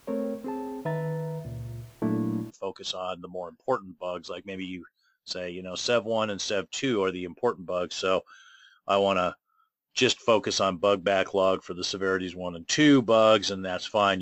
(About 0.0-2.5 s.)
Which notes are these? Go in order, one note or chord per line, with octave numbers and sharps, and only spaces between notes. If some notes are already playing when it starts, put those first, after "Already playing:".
A3 C4 A#4 C#5
C4 G#4 A5
D#3 B4 E5 A#5 A6
C#2 A#2
A#2 F#3 A3 A#3 D4 E4